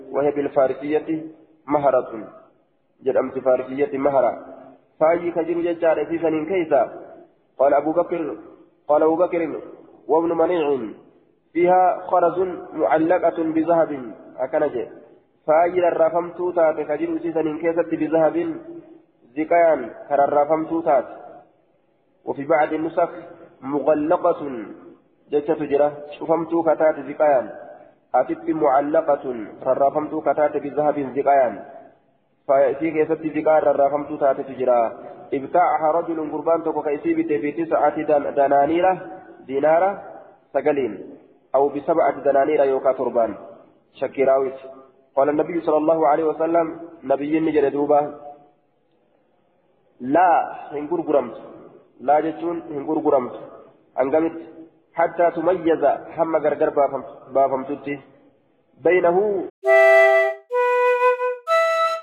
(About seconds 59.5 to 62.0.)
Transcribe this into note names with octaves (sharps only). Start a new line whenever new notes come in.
G4 E5
B4
E5 E6